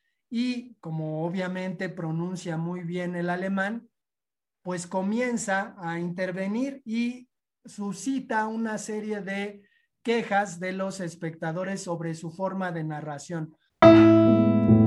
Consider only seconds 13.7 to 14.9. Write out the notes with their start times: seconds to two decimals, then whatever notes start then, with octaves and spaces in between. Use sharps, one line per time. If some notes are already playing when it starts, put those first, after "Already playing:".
13.82 A2 E4
14.25 G#3 B3
14.68 A2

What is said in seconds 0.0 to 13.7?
Y como obviamente pronuncia muy bien el alemán, pues comienza a intervenir y suscita una serie de quejas de los espectadores sobre su forma de narración.